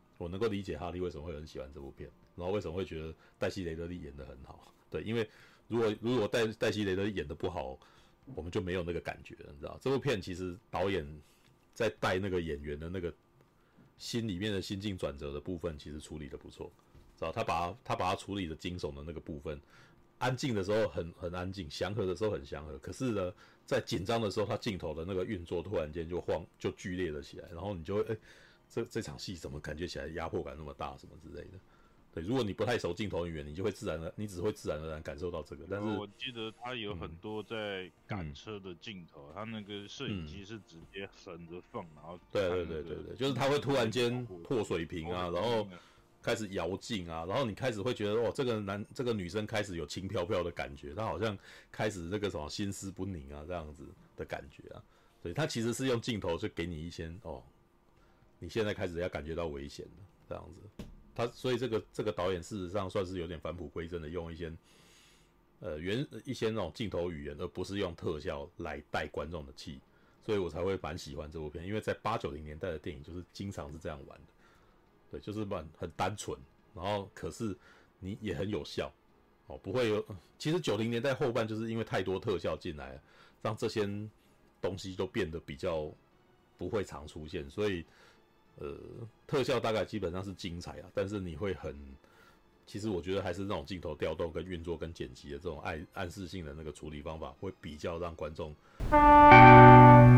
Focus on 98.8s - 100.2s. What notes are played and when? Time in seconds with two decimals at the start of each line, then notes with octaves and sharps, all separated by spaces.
98.93 D4
99.31 B2 F#4 G5